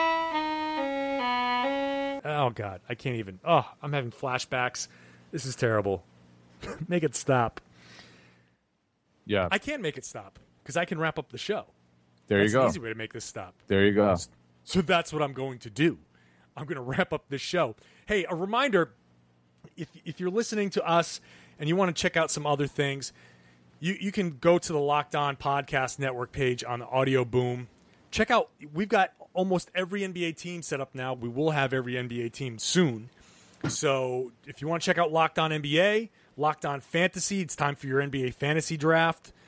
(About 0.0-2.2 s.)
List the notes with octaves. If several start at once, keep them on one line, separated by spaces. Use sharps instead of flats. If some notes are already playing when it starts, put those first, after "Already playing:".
Already playing: E4
D#4
C#4
B3
C#4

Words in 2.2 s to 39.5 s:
oh god, I can't even. Oh, I'm having flashbacks. This is terrible. make it stop. Yeah. I can make it stop because I can wrap up the show. there That's you go. an easy way to make this stop. There you go. So that's what I'm going to do. I'm going to wrap up this show. Hey, a reminder if, if you're listening to us and you want to check out some other things, you, you can go to the Locked On Podcast Network page on the Audio Boom. Check out, we've got almost every NBA team set up now. We will have every NBA team soon. So if you want to check out Locked On NBA, Locked On Fantasy, it's time for your NBA fantasy draft